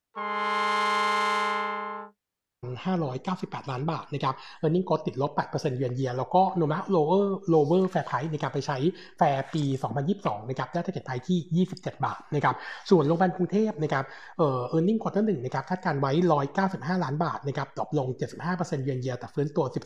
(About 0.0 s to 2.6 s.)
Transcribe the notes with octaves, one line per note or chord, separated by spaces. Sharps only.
G#3 A4 C6